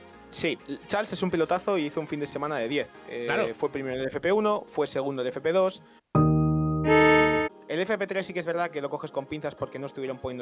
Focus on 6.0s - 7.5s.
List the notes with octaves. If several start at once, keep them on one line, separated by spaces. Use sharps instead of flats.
D#2 D#3 D#6
D#4 A4